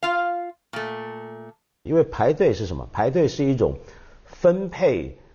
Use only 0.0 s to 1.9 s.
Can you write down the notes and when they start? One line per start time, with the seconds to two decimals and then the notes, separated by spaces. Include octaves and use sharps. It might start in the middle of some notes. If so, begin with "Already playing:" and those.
0.03 F4 F5
0.73 A#2 A3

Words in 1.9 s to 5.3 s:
因为排队是什么？排队是一种分配